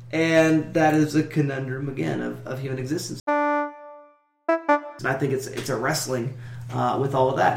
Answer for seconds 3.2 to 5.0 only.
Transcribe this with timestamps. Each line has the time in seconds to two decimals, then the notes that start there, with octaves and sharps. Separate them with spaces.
3.28 D4
4.49 E4
4.69 D4